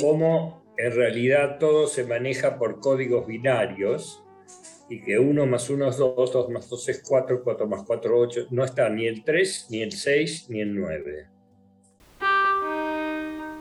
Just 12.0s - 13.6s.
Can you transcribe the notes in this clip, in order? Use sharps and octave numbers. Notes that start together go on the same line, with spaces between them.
G4
D#4